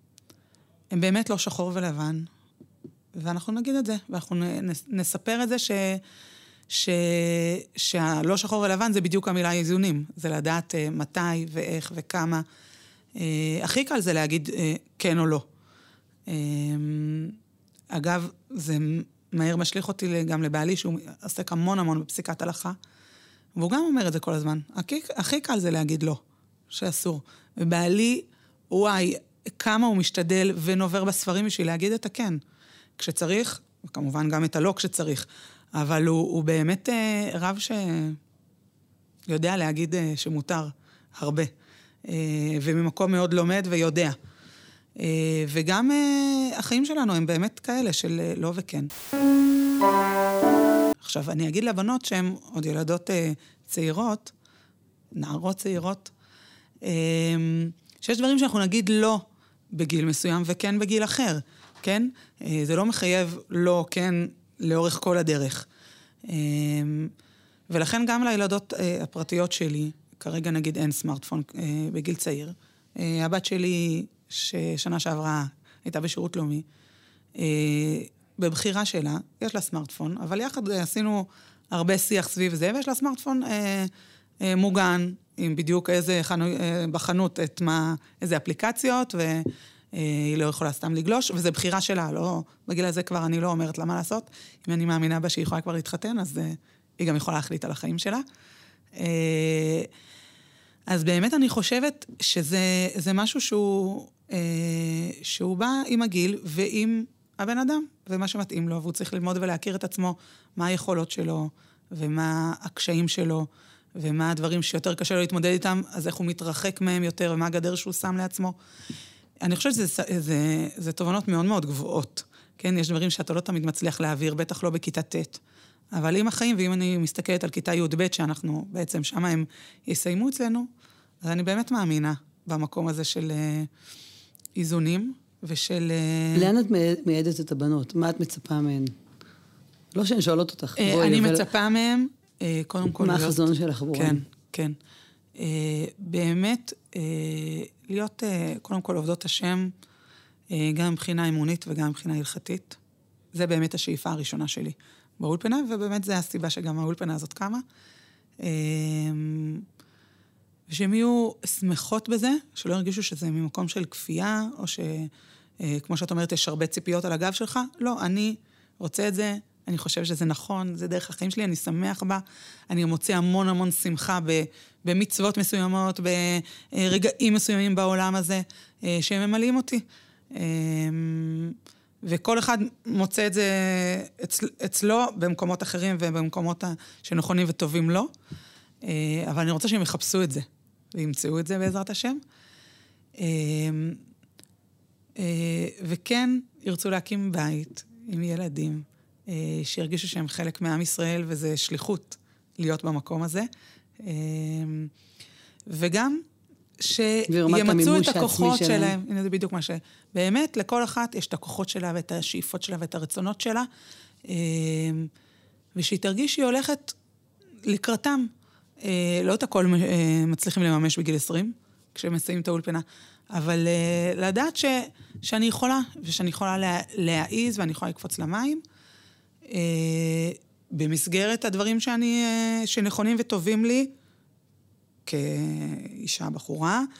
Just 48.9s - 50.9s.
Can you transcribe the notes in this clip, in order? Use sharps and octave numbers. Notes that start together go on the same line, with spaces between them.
C#4
G3 D5 B5
A3 D4 E4 F#5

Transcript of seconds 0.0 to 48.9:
הם באמת לא שחור ולבן, ואנחנו נגיד את זה, ואנחנו נספר את זה ש... ש... שהלא שחור ולבן זה בדיוק המילה איזונים. זה לדעת uh, מתי ואיך וכמה. Uh, הכי קל זה להגיד uh, כן או לא. Uh, אגב, זה מהר משליך אותי גם לבעלי, שהוא עוסק המון המון בפסיקת הלכה, והוא גם אומר את זה כל הזמן. הכי, הכי קל זה להגיד לא, שאסור. ובעלי, וואי, כמה הוא משתדל ונובר בספרים בשביל להגיד את הכן. כשצריך, וכמובן גם את הלא כשצריך. אבל הוא, הוא באמת אה, רב שיודע להגיד אה, שמותר הרבה. אה, וממקום מאוד לומד ויודע. אה, וגם אה, החיים שלנו הם באמת כאלה של אה, לא וכן.